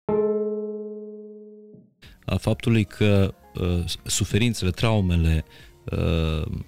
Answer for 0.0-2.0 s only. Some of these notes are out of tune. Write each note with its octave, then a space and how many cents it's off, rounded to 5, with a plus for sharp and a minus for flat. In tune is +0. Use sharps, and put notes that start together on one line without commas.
G#3 +30 A4 +0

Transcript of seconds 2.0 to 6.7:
a faptului că uh, suferințele, traumele uh,